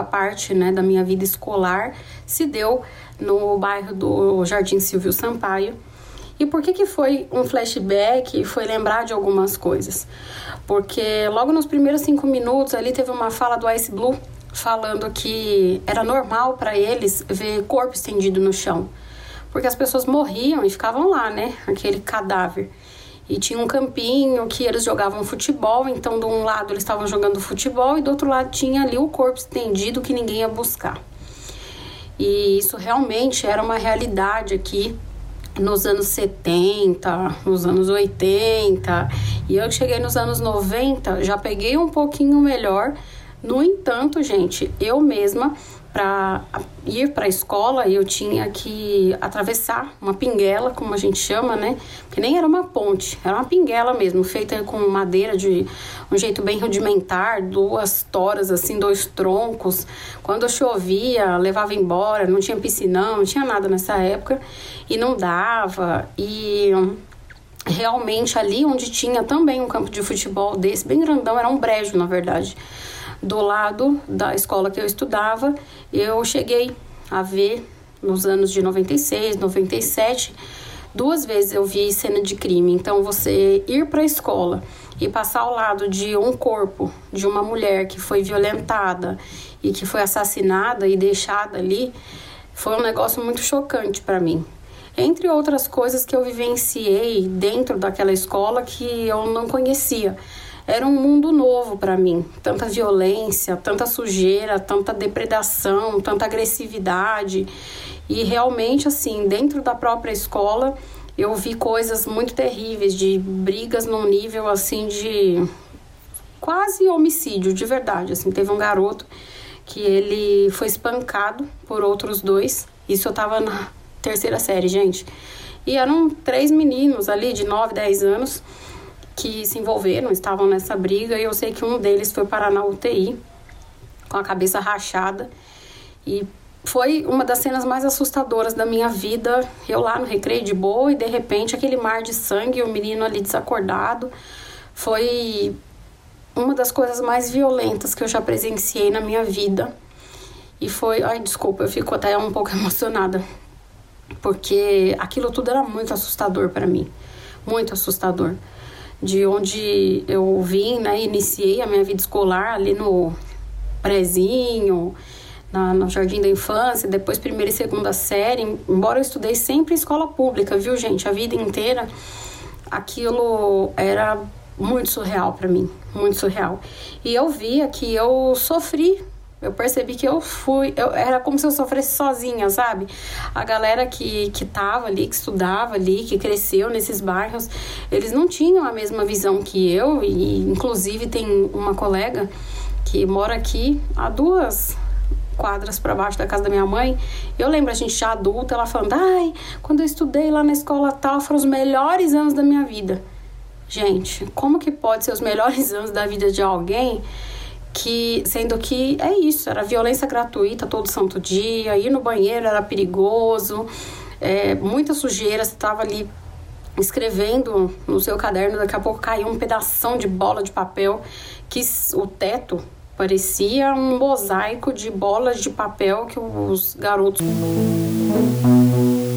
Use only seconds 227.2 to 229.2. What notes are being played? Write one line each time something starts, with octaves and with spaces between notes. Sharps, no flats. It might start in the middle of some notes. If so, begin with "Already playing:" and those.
Already playing: E3
A2
E3
A2 A3
E3
A2
E3
G#3
B2 A3
B2 B3
B2